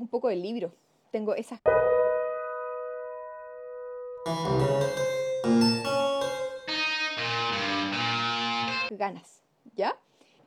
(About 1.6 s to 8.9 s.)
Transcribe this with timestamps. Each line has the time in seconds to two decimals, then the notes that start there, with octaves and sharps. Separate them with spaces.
1.66 B4 D#5
4.26 E3
4.45 C2
4.60 C#3
4.81 C5
4.97 C5
5.44 A#2
5.61 A5
5.85 C#4
6.22 C5
6.69 D#4
7.18 A#2
7.53 G2
7.93 A#2
8.68 C5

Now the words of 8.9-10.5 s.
ganas, ¿ya?